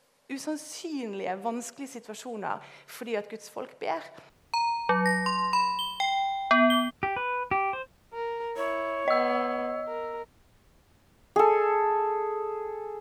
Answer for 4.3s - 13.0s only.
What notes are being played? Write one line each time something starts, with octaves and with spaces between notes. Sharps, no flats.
A#5
F#3
A#6
C6
B5
G7
G5
B3
G7
G4
B4
G4
C5
A#4
E4 C#5
B3 D#5 E6
A#4
G#4 A4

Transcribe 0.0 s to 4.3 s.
usannsynlige, vanskelige situasjoner fordi at Guds folk ber.